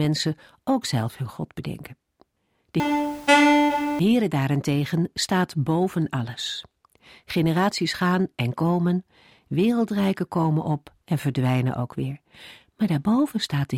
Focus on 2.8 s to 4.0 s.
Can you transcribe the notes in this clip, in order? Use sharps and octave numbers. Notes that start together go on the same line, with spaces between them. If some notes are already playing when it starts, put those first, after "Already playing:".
Already playing: D4
D4
D4